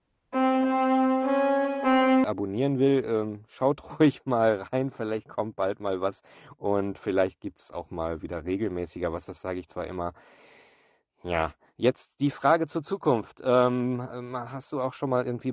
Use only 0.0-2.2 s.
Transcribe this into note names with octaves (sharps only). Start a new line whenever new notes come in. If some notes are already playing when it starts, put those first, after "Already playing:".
C4
C4
C#4
C4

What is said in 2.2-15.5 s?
abonnieren will, ähm, schaut ruhig mal rein. Vielleicht kommt bald mal was und vielleicht gibt's auch mal wieder regelmäßiger was. Das sage ich zwar immer. Ja, jetzt die Frage zur Zukunft. Ähm, ähm, hast du auch schon mal irgendwie